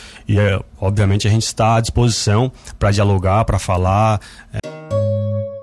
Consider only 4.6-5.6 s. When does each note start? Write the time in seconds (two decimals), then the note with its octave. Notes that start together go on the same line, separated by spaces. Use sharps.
4.64 D#3
4.91 G#2 C#5